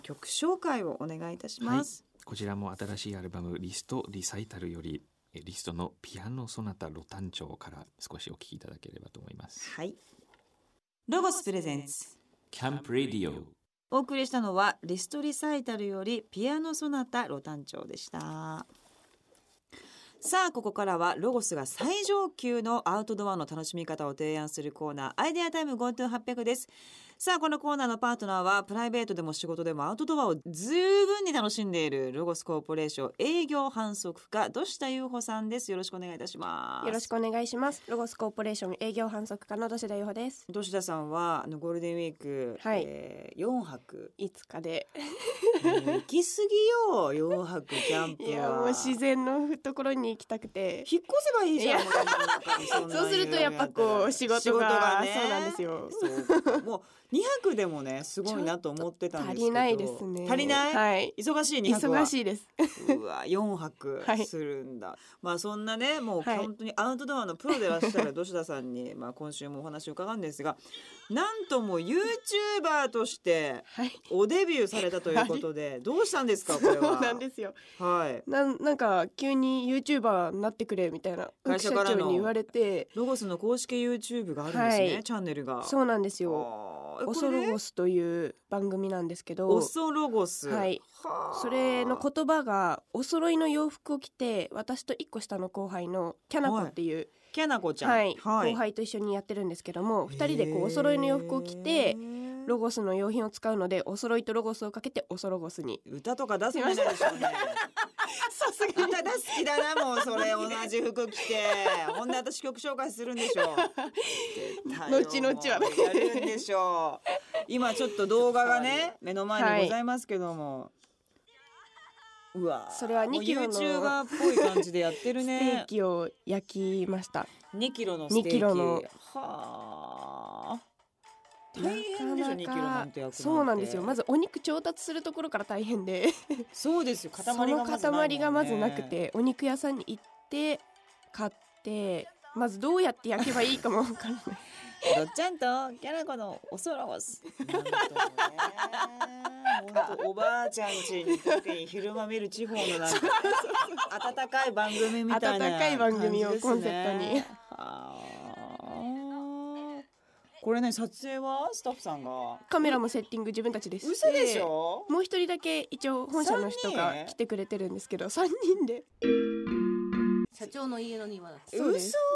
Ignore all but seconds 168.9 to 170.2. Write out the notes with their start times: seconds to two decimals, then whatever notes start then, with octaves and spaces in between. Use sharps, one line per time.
169.02 A3 C4 E4 A#4
169.47 G3 A#3 F4
169.93 G3 A#3 F4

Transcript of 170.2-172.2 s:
社長の家の庭そうです。